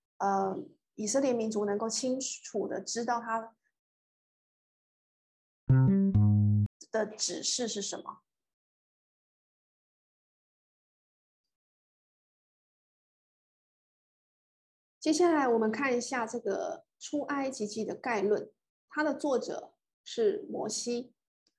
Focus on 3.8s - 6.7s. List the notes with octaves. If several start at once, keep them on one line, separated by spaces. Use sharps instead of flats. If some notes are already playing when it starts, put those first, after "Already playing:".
C3
G3
G#2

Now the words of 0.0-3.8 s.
呃以色列民族能够清楚的知道他